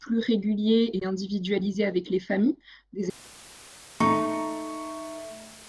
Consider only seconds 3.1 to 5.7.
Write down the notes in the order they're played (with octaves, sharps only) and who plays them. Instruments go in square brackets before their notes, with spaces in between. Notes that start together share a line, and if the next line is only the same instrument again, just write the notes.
[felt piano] A3 C#7 [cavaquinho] D#4 [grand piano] C#6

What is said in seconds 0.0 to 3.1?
plus réguliers et individualisés avec les familles, des